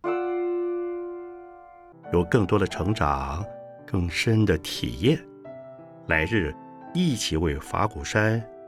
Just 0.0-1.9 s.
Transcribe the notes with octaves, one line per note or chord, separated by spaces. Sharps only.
F4 D5 F#5 E6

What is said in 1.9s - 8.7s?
有更多的成长、更深的体验。来日一起为法鼓山